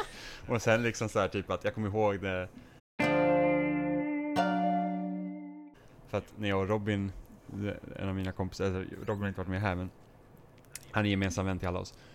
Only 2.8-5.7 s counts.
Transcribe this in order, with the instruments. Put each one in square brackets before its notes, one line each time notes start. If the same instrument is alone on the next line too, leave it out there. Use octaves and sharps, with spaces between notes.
[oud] D2 F3 G#4 [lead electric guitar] D4
[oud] F#3 D5 F5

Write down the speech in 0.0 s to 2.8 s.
och sen liksom så här typ att jag kommer ihåg det,